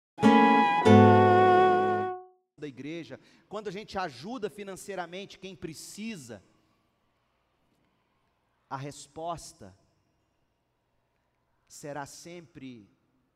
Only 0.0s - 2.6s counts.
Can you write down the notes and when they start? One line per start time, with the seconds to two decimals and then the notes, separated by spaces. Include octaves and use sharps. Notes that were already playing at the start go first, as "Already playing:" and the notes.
0.23 A3 A#3 C#4 G#5 B5
0.85 G#2 B3 F#4 A4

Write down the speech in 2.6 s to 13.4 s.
da igreja, quando a gente ajuda financeiramente quem precisa, a resposta será sempre